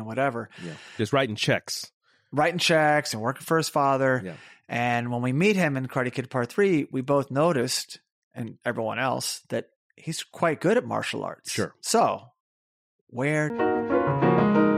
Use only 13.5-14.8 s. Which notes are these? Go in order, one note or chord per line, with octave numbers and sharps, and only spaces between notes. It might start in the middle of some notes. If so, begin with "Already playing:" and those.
Already playing: A#3
D#4 F#4 A#4
A#3
C#4 F4 B4
C#3
F3 A#3 C#4 F#4
G#3
D#4 A#4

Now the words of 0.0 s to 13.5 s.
and whatever. Yeah. Just writing checks. Writing checks and working for his father. Yeah. And when we meet him in Karate Kid Part 3, we both noticed, and everyone else, that he's quite good at martial arts. Sure. So, where